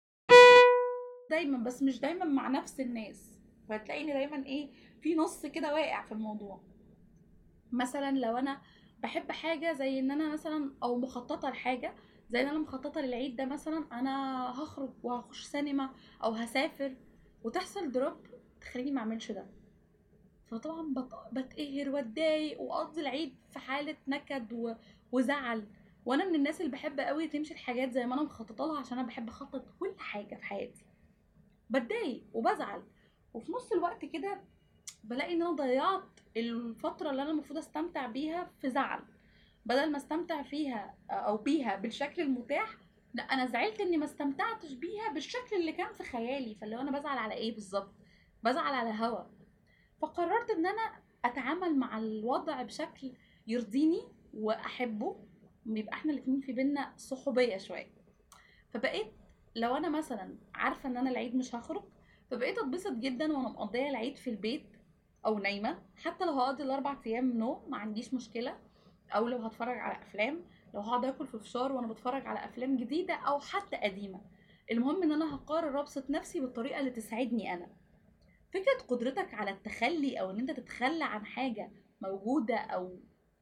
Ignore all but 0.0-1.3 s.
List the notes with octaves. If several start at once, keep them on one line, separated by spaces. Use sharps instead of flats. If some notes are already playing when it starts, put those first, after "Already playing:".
B4